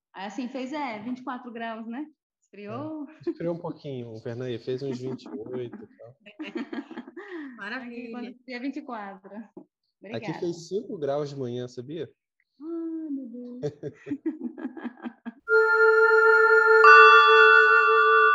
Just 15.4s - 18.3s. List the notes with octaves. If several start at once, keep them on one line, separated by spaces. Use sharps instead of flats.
A4 F6
D6 F#6